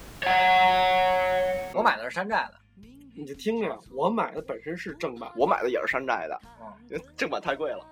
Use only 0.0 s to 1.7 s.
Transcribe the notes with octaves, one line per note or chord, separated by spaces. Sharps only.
C#5 F#5